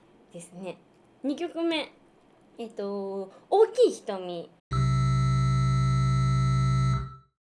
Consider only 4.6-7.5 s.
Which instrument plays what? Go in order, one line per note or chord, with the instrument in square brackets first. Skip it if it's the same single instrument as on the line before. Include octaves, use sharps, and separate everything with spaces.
[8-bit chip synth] B1 C3 E6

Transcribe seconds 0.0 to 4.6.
ですね。2曲目。えっと「大きい瞳。